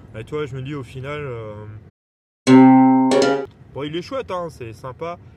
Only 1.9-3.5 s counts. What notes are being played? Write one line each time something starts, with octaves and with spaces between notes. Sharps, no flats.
C3
C#3
C#3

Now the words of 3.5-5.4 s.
bon, il est chouette, hein, c'est sympa.